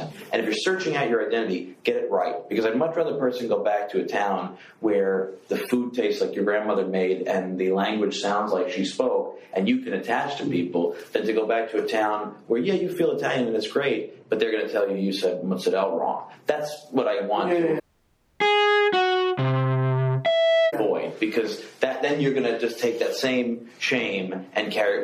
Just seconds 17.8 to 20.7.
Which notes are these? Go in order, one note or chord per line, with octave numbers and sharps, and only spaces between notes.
G#4
F#4
C3
E5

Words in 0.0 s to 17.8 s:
again. And if you're searching out your identity, get it right. Because I'd much rather a person go back to a town where the food tastes like your grandmother made and the language sounds like she spoke and you can attach to people than to go back to a town where, yeah, you feel Italian and it's great, but they're going to tell you you said mozzarella wrong. That's what I want Yeah, to yeah, yeah.